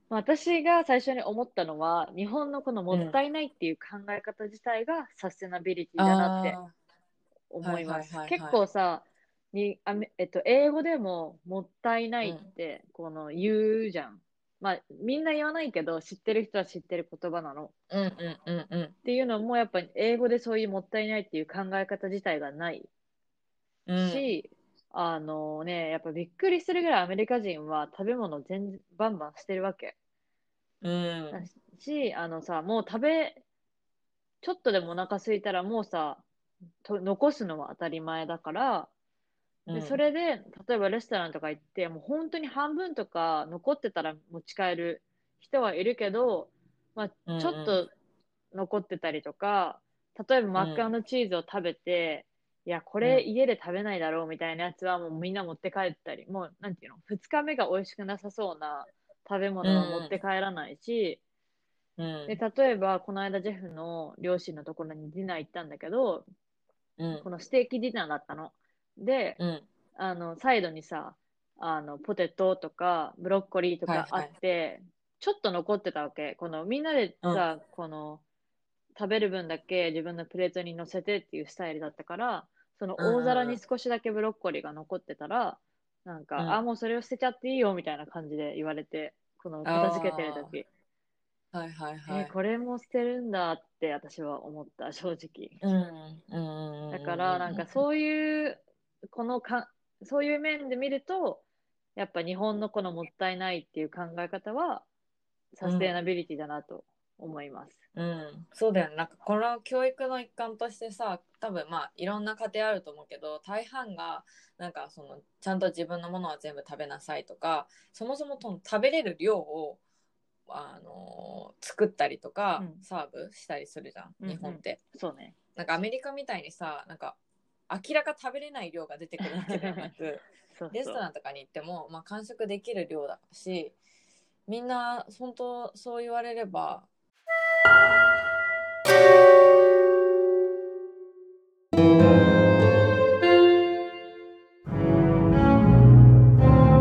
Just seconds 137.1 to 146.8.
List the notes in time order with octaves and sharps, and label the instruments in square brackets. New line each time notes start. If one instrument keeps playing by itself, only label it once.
[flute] E5
[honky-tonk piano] F6
[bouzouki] F#4 G4 C#5 D5
[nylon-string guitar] E3 E4
[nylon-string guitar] F2 G#2 [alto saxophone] C5
[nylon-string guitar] A4 C#5
[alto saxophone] F4
[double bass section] G#1 C#3 E3 F#3
A1 D2 A2 C#4
B1 G#2 F3 G#3
C#3
D2 A#2 D#3 C4 C#4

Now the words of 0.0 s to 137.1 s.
私が最初に思ったのは、日本のこのもったいないっていう考え方自体がサステナビリティだなってあ思います。結構さ、にあめえっと、英語でももったいないってこの言うじゃん。まあ、みんな言わないけど、知ってる人は知ってる言葉なの。ーうんうんうんうん。っていうのも、やっぱり英語でそういうもったいないっていう考え方自体がないうん。し、あのね、やっぱびっくりするぐらいアメリカ人は食べ物全然バンバンしてるわけ。うん。し、あのさ、もう食べ、ちょっとでもお腹空いたらもうさ、と残すのは当たり前だから、で、それで、例えばレストランとか行って、もう本当に半分とか残ってたら持ち帰る人はいるけど、まあ、ちょっと残ってたりとか、例えばマッカーのチーズを食べて、いや、これ家で食べないだろうみたいなやつはもうみんな持って帰ったり、もう、なんていうの、二日目が美味しくなさそうな食べ物は持って帰らないし、うん。で、例えば、この間ジェフの両親のところにディナー行ったんだけど、うん。このステーキディナーだったの。で、うん。あの、サイドにさ、あの、ポテトとか、ブロッコリーとかあって、ちょっと残ってたわけ。この、みんなでさ、この、食べる分だけ自分のプレートに乗せてっていうスタイルだったから、その大皿に少しだけブロッコリーが残ってたら、なんか、うん。あ、もうそれを捨てちゃっていいよみたいな感じで言われて、この片付けてる時。はいはいはい。えーこれも捨てるんだって私は思った、正直。うんうんだから、なんかそういう、このか、そういう面で見ると、やっぱ日本のこのもったいないっていう考え方は、サステナビリティだなと思います。うん、そうだよね。なんかこの教育の一環としてさ、多分まあいろんな家庭あると思うけど、大半がなんかそのちゃんと自分のものは全部食べなさいとか、そもそもその食べれる量をあのー作ったりとか、うんサーブしたりするじゃん、うんうん日本って。そうね。なんかアメリカみたいにさ、なんか明らか食べれない量が出てくるわけではなく、そうレストそう。ランとかに行っても、まあ、完食できる量だしみんな本当そう言われれば、